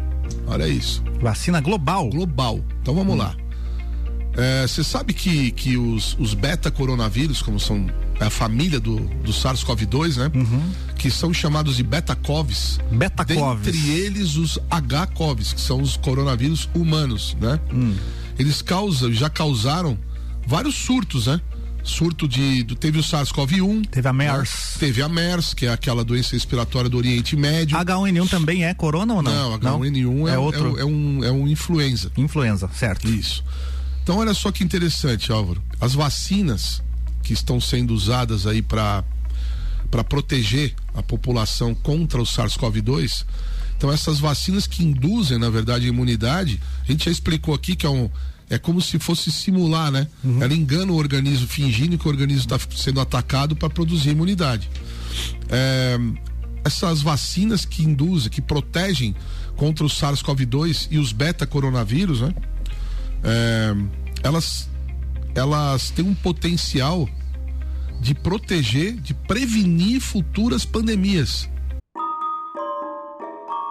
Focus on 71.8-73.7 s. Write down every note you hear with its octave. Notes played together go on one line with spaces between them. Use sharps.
E4 B5 D#6
D#6
E4 D5 C6
D#4
E4 G#4 E5
A#5 C#6 D6